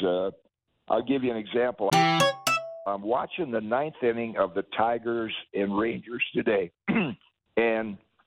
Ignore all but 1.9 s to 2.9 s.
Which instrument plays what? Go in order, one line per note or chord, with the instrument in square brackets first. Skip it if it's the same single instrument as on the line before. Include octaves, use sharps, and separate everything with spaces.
[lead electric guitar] E3 [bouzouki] G4
[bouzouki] C#5
E5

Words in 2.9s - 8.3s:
I'm watching the ninth inning of the Tigers and Rangers today, and